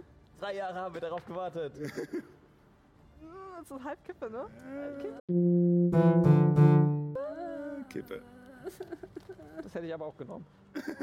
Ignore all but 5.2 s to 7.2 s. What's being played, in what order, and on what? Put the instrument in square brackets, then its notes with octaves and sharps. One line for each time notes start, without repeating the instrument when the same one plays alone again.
[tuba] F3
[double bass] E3 [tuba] F3
[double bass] D3
[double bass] D3 [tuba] F3